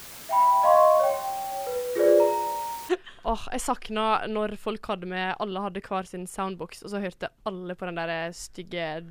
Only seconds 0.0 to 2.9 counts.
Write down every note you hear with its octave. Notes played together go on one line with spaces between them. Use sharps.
E5 G5 B5
D#5 F5 C6 C#6
C#5 G5
B4
F4 G#4 B4 C5 D5
A#5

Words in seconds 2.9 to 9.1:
Åh, jeg sakna når folk hadde med Alle hadde hver sin soundbox, og så hørte alle på den der stygge